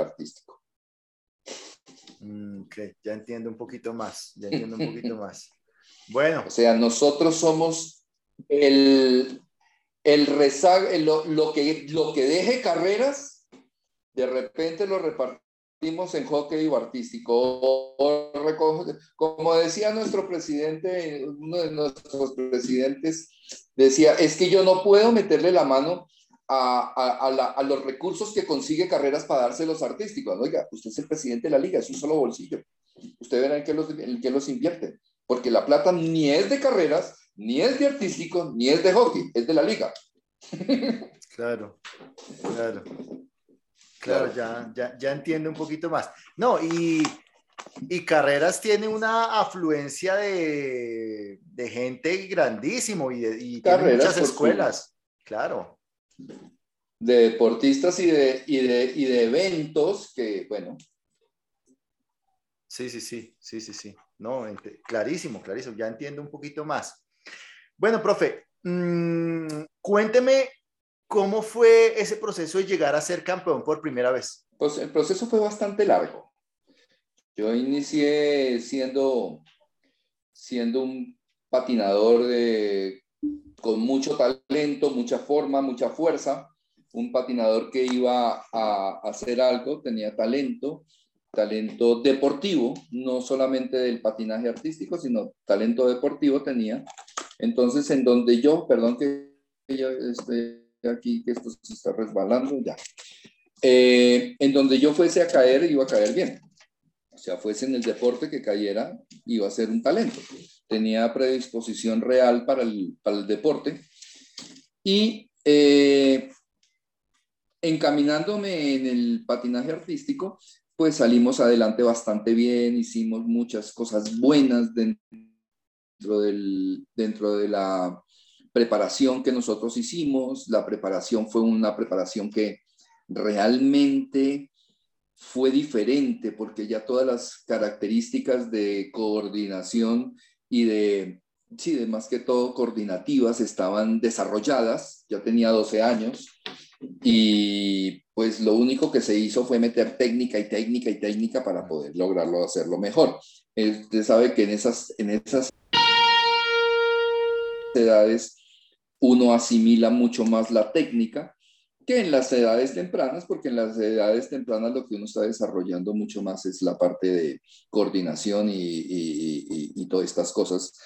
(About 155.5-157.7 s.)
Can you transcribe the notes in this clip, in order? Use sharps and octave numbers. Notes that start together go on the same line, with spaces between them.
A#4 A#5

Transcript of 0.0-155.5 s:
artístico. Mm, ok, ya entiendo un poquito más, ya entiendo un poquito más. Bueno. O sea, nosotros somos el, el rezago, lo, lo, que, lo que deje carreras, de repente lo repartimos en hockey o artístico. como decía nuestro presidente, uno de nuestros presidentes decía, es que yo no puedo meterle la mano a, a, los recursos que consigue carreras para dárselos artísticos. Oiga, usted es el presidente de la liga, es un solo bolsillo. Usted verá en qué los, en qué los invierte, porque la plata ni es de carreras, ni es de artístico, ni es de hockey, es de la liga. Claro, claro. Claro, ya, ya, ya entiendo un poquito más. No, y, y Carreras tiene una afluencia de, de gente grandísimo y, de, y muchas escuelas, claro. De deportistas y de, y, de, y de eventos que, bueno. Sí, sí, sí, sí, sí, sí. No, clarísimo, clarísimo, ya entiendo un poquito más. Bueno, profe, mmm, cuénteme cómo fue ese proceso de llegar a ser campeón por primera vez. Pues el proceso fue bastante largo. Yo inicié siendo, siendo un patinador de, con mucho talento, mucha forma, mucha fuerza, un patinador que iba a hacer algo, tenía talento, talento deportivo, no solamente del patinaje artístico, sino talento deportivo tenía. Entonces, en donde yo, perdón que yo esté aquí, que esto se está resbalando, ya. Eh, en donde yo fuese a caer, iba a caer bien. O sea, fuese en el deporte que cayera, iba a ser un talento. Tenía predisposición real para el, para el deporte Y eh, encaminándome en el patinaje artístico, pues salimos adelante bastante bien, hicimos muchas cosas buenas dentro, del, dentro de la preparación que nosotros hicimos. La preparación fue una preparación que realmente fue diferente porque ya todas las características de coordinación y de, sí, de más que todo coordinativas estaban desarrolladas. Ya tenía 12 años y pues lo único que se hizo fue meter técnica y técnica y técnica para poder lograrlo hacerlo mejor. Usted sabe que en esas, en esas